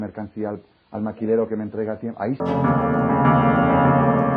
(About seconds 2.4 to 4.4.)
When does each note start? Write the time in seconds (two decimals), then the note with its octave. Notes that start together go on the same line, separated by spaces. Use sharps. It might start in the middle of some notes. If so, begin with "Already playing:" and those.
Already playing: F1
2.49 C#3
2.64 D#2
2.79 F1
2.94 F1
3.09 C#3
3.25 D#2
3.40 F1
3.54 F1
3.70 C#3
3.85 D#2
4.00 F1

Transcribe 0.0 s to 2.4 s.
mercancía, al, al maquilero que me entrega tiempo. Ahí